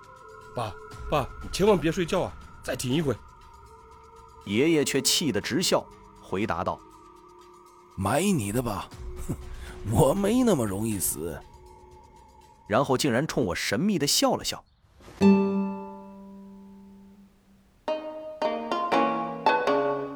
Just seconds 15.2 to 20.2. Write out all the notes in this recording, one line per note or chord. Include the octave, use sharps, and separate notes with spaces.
G3 A5
D#4
A#3 D#4
F4
E3 A#3 C#4
B4 C#5 A5
C#3 D4